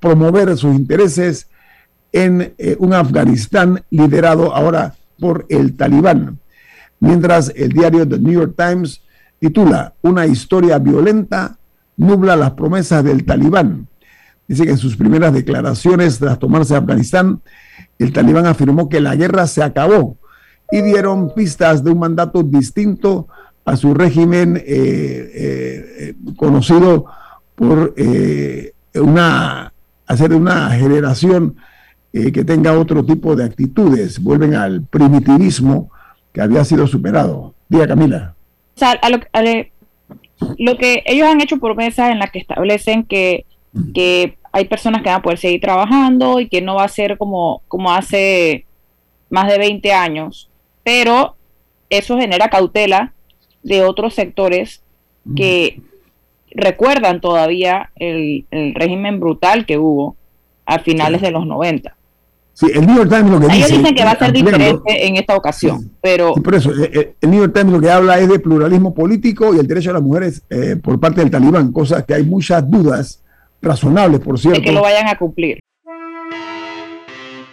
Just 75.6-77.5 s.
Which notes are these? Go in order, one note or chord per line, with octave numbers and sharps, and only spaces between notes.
E4
G#4 A#5
C4 G4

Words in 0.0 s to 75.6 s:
promover sus intereses en eh, un Afganistán liderado ahora por el talibán. Mientras el diario The New York Times titula Una historia violenta nubla las promesas del talibán. Dice que en sus primeras declaraciones tras tomarse Afganistán, el talibán afirmó que la guerra se acabó y dieron pistas de un mandato distinto a su régimen eh, eh, conocido por hacer una generación eh, que tenga otro tipo de actitudes, vuelven al primitivismo que había sido superado. Diga Camila. O sea, a lo, a lo, que ellos han hecho promesas en las que establecen que, que hay personas que van a poder seguir trabajando y que no va a ser como, como hace más de 20 años, pero eso genera cautela de otros sectores que recuerdan todavía el, el régimen brutal que hubo a finales de los 90. Sí, el New York Times lo que Ellos dice. dicen que va a ser diferente en esta ocasión, pero Sí, por eso, eh, eh, el New York Times lo que habla es de pluralismo político y el derecho de las mujeres eh, por parte del talibán, cosas que hay muchas dudas razonables, por cierto, de que lo vayan a cumplir.